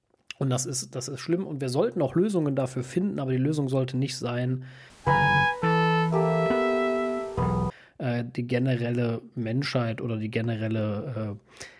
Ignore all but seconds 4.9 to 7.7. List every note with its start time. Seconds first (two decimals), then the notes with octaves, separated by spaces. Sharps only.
5.07 F#1 D3 D#3 B4 G#5 A#5 B5
5.63 E3 A4
6.12 A#3 G4 A4 E5
6.50 B3 F5
7.37 E1 B1 B3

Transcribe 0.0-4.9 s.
Und das ist, das ist schlimm. Und wir sollten auch Lösungen dafür finden, aber die Lösung sollte nicht sein,